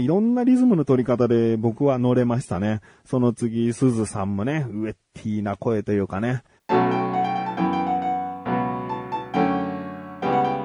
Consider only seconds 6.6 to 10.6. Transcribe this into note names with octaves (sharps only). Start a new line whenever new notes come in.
B1 B2 F#3 A3 C#4 A5
G5
F#5
G5
G5
A5
F#2 E3 B3 G5
G5
F#5
F#5
C#2 B2 F#3 B3
A5
A5
F#2 D3 A3 C#4 G5
C#2 C#3 G3 B3 G5
F#5
G5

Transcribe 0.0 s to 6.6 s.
いろんなリズムの取り方で僕は乗れましたね。その次、すずさんもね、ウェッティな声というかね、